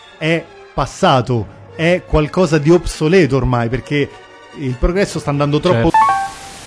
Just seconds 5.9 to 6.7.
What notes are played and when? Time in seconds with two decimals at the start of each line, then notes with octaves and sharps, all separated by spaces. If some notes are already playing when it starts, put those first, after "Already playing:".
5.94 A5
6.02 C#6
6.09 G5